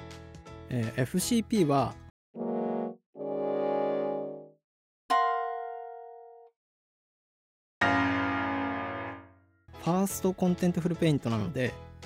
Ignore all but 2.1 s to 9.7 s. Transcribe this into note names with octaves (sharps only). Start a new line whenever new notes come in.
E3 F#3 G#3 A#3
D#3 G#3 C#4 F#4 G#4 D5
A#4 F5 F#5 C6
A1 F#2 F5 F6 A#6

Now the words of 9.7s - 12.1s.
First Contentful Paint なので